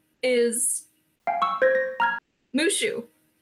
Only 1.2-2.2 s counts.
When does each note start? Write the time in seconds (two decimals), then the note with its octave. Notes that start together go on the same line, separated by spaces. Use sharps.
1.27 F5 G5 G#5
1.42 C#6 E6
1.62 C5 G#6 A#6
1.75 A#6
2.00 A#5 F6 G#6